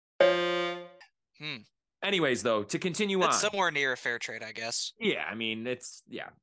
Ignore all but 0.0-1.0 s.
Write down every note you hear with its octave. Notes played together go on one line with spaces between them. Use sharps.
F3 C#5